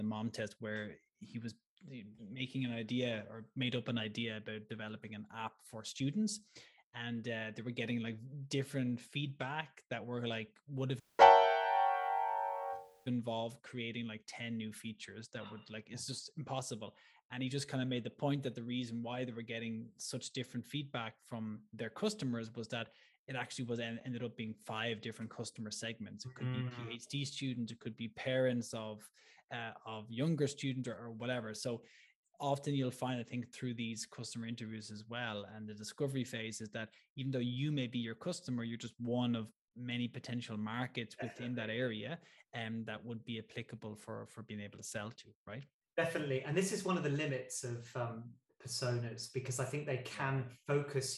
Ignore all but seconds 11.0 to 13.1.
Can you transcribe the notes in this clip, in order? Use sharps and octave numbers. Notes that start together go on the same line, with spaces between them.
A#4 C#5 E5 F#5 G5 A5